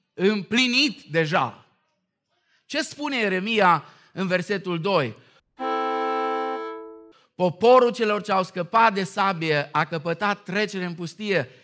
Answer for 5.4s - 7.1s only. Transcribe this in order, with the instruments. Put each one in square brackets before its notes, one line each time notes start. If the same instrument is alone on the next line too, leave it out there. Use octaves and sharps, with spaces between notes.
[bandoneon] C4 [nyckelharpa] E4 A4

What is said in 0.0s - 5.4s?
împlinit deja. Ce spune Ieremia în versetul 2?